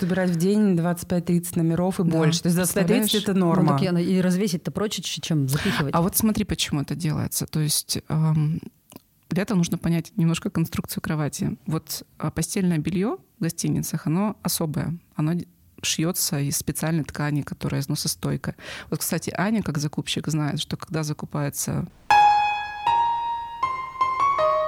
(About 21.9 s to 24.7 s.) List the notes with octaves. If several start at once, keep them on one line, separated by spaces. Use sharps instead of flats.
G#5
A#5
C6
C6
C#6
D#5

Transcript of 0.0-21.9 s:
убирать в день 25-30 номеров и Да, больше. То есть 25-30 представляешь? это Ну, норма. так и, и развесить-то проще, чем запихивать. А вот смотри, почему это делается. То есть эм, для этого нужно понять немножко конструкцию кровати. Вот а, постельное белье гостиницах, оно особое. Оно шьется из специальной ткани, которая износостойкая. Вот, кстати, Аня, как закупщик, знает, что когда закупается